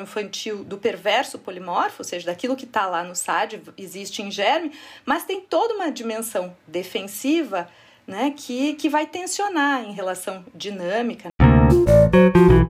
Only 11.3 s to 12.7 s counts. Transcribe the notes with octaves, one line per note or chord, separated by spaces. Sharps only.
D2 C3 A#3
F4
A1 D5
F#3 C5
F3 F#4
B1 D#3 E3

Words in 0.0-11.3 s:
infantil, do perverso polimorfo, ou seja, daquilo que está lá no SAD, existe em germe, mas tem toda uma dimensão defensiva né, que, que vai tensionar em relação dinâmica,